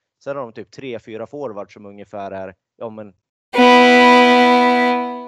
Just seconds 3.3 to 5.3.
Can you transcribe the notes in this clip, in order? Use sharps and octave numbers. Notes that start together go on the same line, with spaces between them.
B3 E4